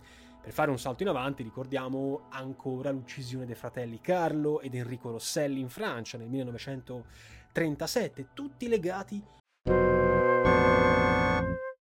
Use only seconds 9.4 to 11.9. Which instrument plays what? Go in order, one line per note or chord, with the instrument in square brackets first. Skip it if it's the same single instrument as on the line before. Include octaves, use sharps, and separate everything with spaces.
[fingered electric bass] F1 F#3 [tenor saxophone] B2 [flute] C5
[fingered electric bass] A1 F2 [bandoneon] B3 D4 C#6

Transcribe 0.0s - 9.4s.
Per fare un salto in avanti ricordiamo ancora l'uccisione dei fratelli Carlo ed Enrico Rosselli in Francia nel 1937, tutti legati